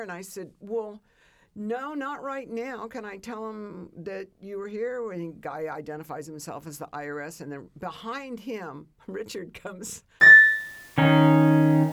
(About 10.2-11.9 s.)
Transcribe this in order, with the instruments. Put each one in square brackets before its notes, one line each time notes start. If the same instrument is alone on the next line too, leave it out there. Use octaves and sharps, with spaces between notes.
[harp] A6 A#6
[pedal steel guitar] D#3 C#4 D#4